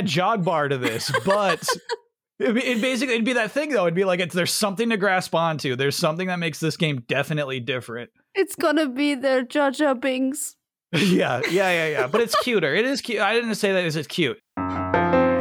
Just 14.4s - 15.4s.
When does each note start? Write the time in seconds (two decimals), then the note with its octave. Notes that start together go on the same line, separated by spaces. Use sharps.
14.57 F#2
14.76 F#2
14.94 F3
15.13 C4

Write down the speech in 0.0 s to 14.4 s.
Jogbar to this?" But It'd, be, it'd basically it'd be that thing though. It'd be like it's there's something to grasp onto. There's something that makes this game definitely different. It's gonna be their Jar Binks. yeah, yeah, yeah, yeah. But it's cuter. It is cute. I didn't say that it's cute.